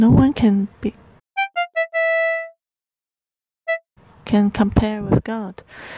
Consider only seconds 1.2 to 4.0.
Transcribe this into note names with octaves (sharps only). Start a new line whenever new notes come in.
G5
F5
E5
E5
E5